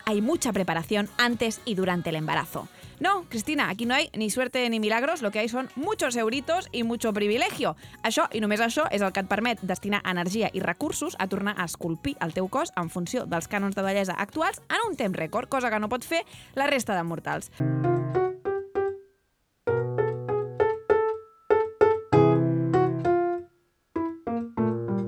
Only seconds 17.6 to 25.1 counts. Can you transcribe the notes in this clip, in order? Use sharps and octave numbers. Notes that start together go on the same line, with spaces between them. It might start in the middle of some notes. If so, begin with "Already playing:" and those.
Already playing: C3 D#3
F4
F#4
G4
G4
B2 A#4
A4
G#4
A4
A4
A4
A4
C3 E3 G#4
F#4
F4
E4
A#3
A#2 A3
G3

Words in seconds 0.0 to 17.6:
hay mucha preparación antes y durante el embarazo. No, Cristina, aquí no hay ni suerte ni milagros, lo que hay son muchos euritos i mucho privilegio. Això, i només això, és el que et permet destinar energia i recursos a tornar a esculpir el teu cos en funció dels cànons de bellesa actuals en un temps rècord, cosa que no pot fer la resta de mortals.